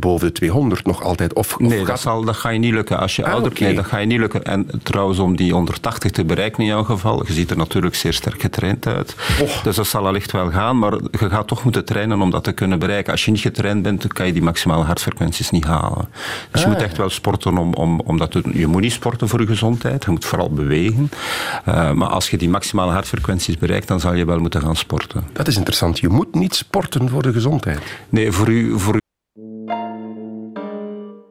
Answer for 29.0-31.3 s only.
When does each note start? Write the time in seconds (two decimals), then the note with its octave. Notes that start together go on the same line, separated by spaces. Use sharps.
29.37 A2
29.68 F4 F5 A#5
30.15 A2
30.56 G3 G#3 D4 A#4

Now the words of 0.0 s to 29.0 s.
boven de 200 nog altijd. Of, of nee, gaat... dat, zal, dat ga je niet lukken. Als je ah, ouder okay. nee, dat ga je niet lukken. En trouwens, om die 180 te bereiken in jouw geval, je ziet er natuurlijk zeer sterk getraind uit. Oh. Dus dat zal allicht wel gaan, maar je gaat toch moeten trainen om dat te kunnen bereiken. Als je niet getraind bent, dan kan je die maximale hartfrequenties niet halen. Dus Ah. je moet echt wel sporten om, om, om dat te doen. Je moet niet sporten voor je gezondheid, je moet vooral bewegen. Uh, maar als je die maximale hartfrequenties bereikt, dan zal je wel moeten gaan sporten. Dat is interessant. Je moet niet sporten voor de gezondheid. Nee, voor, u, voor,